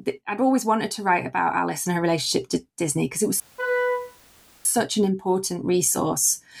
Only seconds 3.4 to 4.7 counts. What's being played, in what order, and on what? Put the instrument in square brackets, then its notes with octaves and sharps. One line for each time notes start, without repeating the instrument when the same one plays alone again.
[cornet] B4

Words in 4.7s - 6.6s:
such an important resource